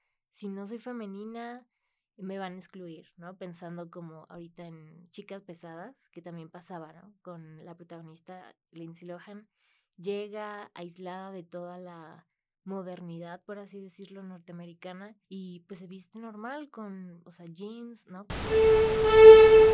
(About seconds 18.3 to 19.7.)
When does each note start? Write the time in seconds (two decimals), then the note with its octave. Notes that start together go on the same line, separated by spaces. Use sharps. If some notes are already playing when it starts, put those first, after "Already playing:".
18.48 A4
19.04 A4